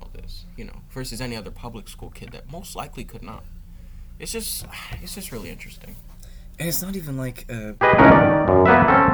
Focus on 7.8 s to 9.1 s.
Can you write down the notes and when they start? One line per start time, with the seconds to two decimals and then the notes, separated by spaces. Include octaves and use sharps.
7.81 G4 G#4 B4 D#5
7.98 C#2 A2 C#4 D#4 A#4 F#5
8.12 D#3 D5
8.48 F#2
8.66 A#3 B3 B4 E5
8.88 C4 C#4 A4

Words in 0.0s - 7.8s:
all this. You know, versus any other public school kid that most likely could not. It's just, it's just really interesting. And it's not even like a